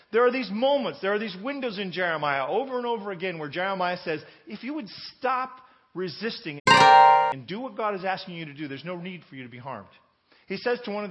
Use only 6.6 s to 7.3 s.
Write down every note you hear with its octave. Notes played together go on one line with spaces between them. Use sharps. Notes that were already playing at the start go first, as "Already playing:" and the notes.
A#4 C5 D5 G5 A#5